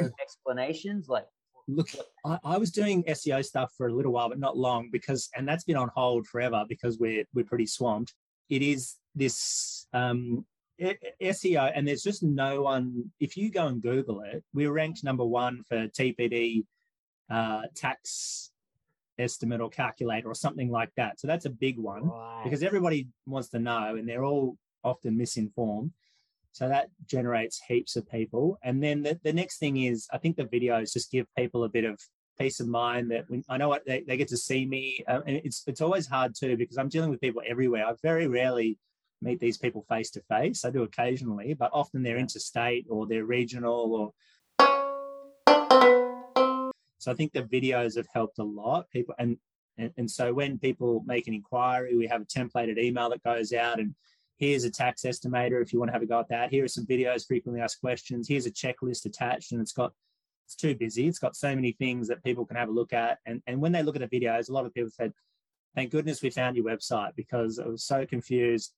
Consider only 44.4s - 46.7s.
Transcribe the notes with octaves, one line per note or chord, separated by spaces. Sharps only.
C#4
D4
C4
B3
C4